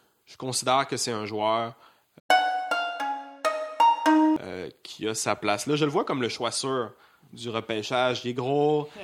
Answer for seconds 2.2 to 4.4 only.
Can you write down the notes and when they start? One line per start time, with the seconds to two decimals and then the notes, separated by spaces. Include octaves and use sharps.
2.30 F#5
2.71 F5
3.00 C#4
3.45 D#5
3.80 A#5
4.06 D#4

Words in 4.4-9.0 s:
qui a sa place. Là, je le vois comme le choix sûr du repêchage. Il est gros,